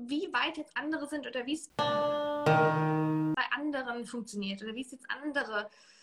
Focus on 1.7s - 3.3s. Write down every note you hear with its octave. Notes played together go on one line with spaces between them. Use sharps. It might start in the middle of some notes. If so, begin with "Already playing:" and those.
D4
D#3